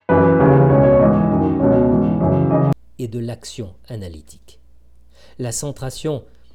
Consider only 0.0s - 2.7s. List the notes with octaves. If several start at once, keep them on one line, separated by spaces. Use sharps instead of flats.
F#2 E3 B4
D#2 C#3 E3
C#2 B2 C#5
C#5
G#2 E3 D#5
F#2 D#3
C#2 B2 C#5
G#2 E3
F#2 C#3 E3
C#3 E3 D#5